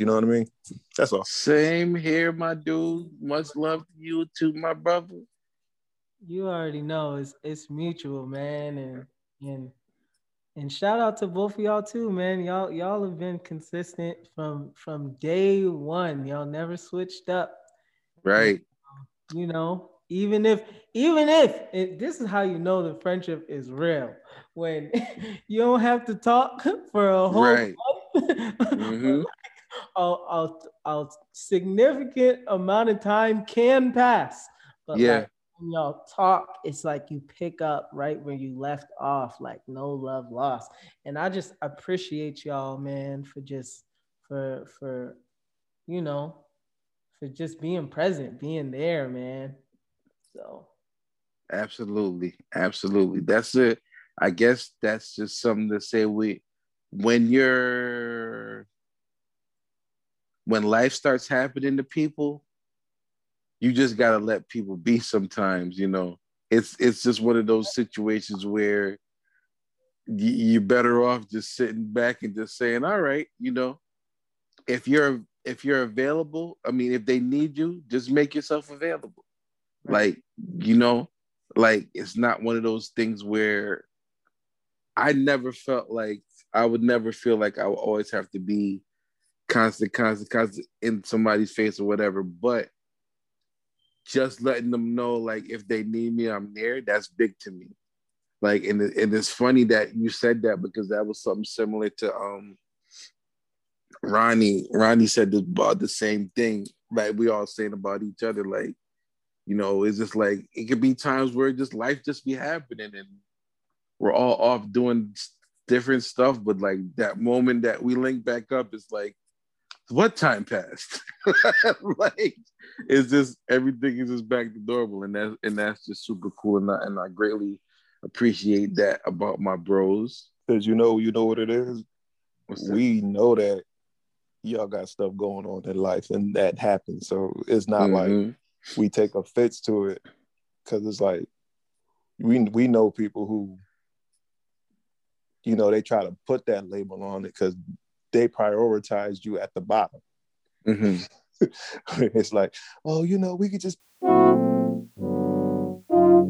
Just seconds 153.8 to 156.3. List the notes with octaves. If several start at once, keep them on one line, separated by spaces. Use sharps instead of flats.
A#2 F#3 A3 C4 E4 F#4
G2 D3 F#3 B3
F#2 C#3 F#3 D#4 F4